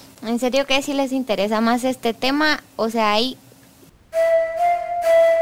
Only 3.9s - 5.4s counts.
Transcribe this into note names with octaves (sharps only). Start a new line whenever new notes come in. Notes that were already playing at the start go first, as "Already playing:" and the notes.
E5
F5
E5